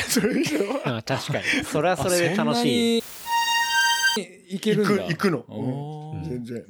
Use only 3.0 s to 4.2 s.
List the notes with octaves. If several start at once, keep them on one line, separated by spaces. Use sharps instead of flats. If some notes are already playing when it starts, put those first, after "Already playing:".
A#5
G6